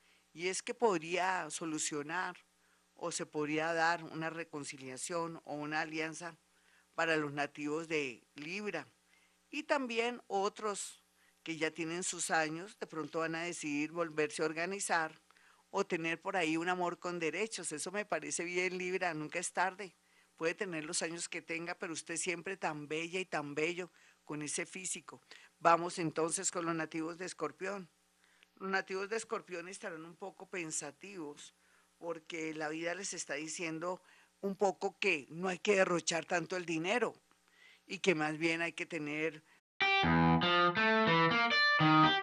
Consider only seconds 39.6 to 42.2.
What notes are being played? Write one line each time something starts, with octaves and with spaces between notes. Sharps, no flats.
G4
E2
F3
A3
E3
A#3
D5
D#3
G4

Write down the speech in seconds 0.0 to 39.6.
Y es que podría solucionar o se podría dar una reconciliación o una alianza para los nativos de Libra. Y también otros que ya tienen sus años, de pronto van a decidir volverse a organizar o tener por ahí un amor con derechos. Eso me parece bien, Libra, nunca es tarde puede tener los años que tenga, pero usted siempre tan bella y tan bello con ese físico. Vamos entonces con los nativos de Escorpión. Los nativos de Escorpión estarán un poco pensativos porque la vida les está diciendo un poco que no hay que derrochar tanto el dinero y que más bien hay que tener